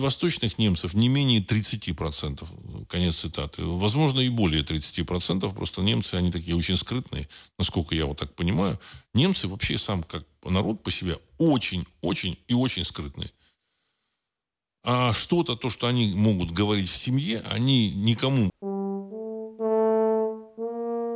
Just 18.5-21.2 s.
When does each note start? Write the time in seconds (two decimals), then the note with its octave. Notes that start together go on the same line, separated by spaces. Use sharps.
18.62 G3
19.11 A3
19.60 A3
20.59 A#3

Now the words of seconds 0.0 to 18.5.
восточных немцев не менее 30%. Конец цитаты. Возможно, и более 30%. Просто немцы, они такие очень скрытные, насколько я вот так понимаю. Немцы вообще сам как народ по себе очень, очень и очень скрытные. А что-то, то, что они могут говорить в семье, они никому,